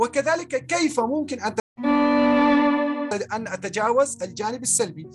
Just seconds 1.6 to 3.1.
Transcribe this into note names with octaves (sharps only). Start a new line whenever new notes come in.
B3 D4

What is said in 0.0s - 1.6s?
وكذلك كيف ممكن